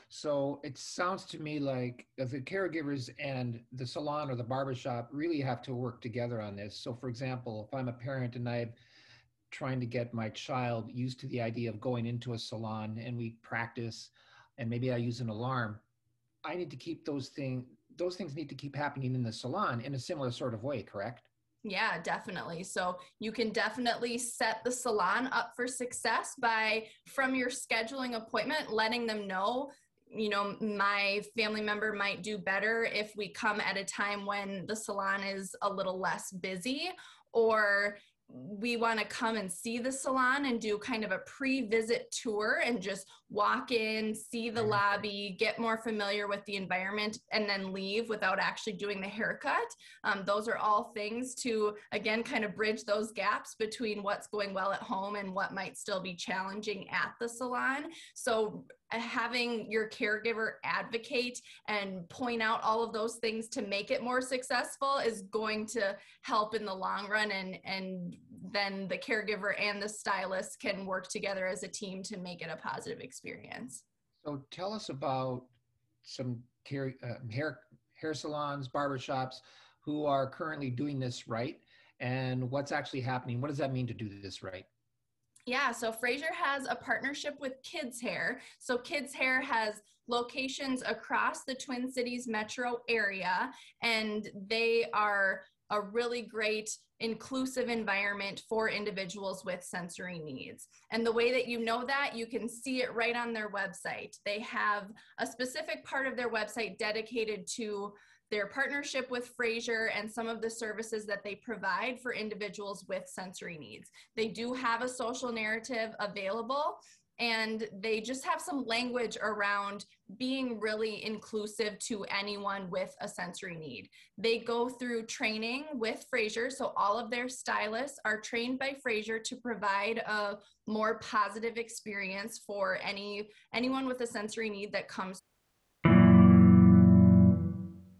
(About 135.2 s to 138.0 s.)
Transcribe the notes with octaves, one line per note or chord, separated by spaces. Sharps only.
F#2 A#2 E3